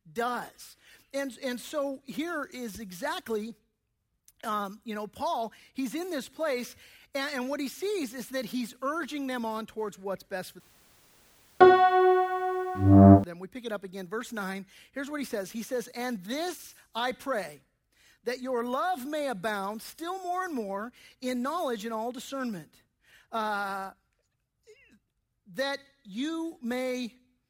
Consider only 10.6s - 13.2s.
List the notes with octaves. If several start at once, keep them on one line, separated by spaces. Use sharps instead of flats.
F#4
G2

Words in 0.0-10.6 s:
does. And, and so here is exactly um, you know, Paul, he's in this place, and, and, what he sees is that he's urging them on towards what's best for